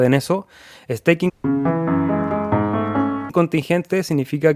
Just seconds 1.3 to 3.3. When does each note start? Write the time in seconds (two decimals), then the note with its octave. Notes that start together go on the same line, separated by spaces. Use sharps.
1.44 C#3
1.65 E3
1.87 F#2
2.09 G#3
2.31 G#3
2.52 G#2
2.73 A3
2.95 C#4